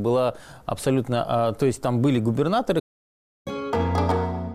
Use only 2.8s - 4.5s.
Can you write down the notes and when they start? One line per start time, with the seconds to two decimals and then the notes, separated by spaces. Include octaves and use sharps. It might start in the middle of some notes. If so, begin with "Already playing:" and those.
3.47 C#4 G#4 C#5
3.73 F2 E3 A#3 G4 A#4 E5
3.95 D4 G#4
4.09 F#3 F#4 A#4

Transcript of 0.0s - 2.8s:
была абсолютно... А, то есть там были губернаторы,